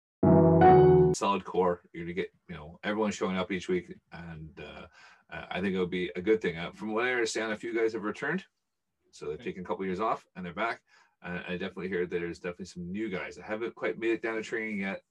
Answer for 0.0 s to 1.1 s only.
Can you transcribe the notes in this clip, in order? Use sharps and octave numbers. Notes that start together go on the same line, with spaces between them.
F#2 E3
E2 D3 F#3 F#5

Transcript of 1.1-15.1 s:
solid core. You're going to get you know everyone showing up each week, and uh, I think it'll be a good thing. Uh, from what I understand, a few guys have returned, so they've taken a couple years off and they're back. I definitely hear that there's definitely some new guys. I haven't quite made it down to training yet.